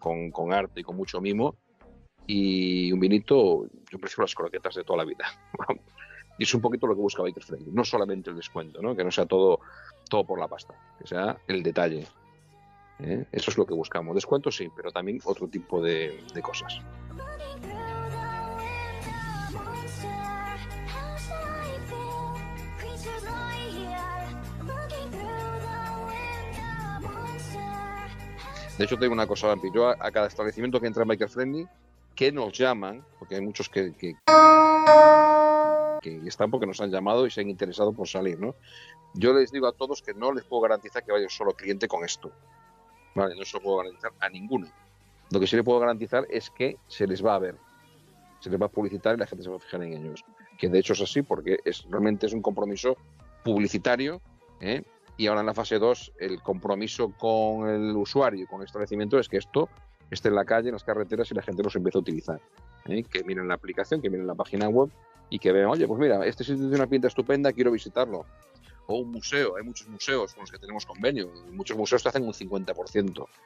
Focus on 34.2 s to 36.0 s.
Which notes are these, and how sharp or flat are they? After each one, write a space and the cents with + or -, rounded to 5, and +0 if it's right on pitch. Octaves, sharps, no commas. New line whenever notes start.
D#4 +10
D#4 -35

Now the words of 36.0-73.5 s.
están porque nos han llamado y se han interesado por salir, ¿no? Yo les digo a todos que no les puedo garantizar que vaya un solo cliente con esto. Vale, no se lo puedo garantizar a ninguno. Lo que sí le puedo garantizar es que se les va a ver, se les va a publicitar y la gente se va a fijar en ellos. Que de hecho es así porque es, realmente es un compromiso publicitario ¿eh? y ahora en la fase 2 el compromiso con el usuario con el establecimiento es que esto esté en la calle, en las carreteras y la gente los empiece a utilizar. ¿eh? Que miren la aplicación, que miren la página web y que vean, oye, pues mira, este sitio tiene una pinta estupenda, quiero visitarlo. O un museo, hay muchos museos con los que tenemos convenio. Muchos museos te hacen un 50%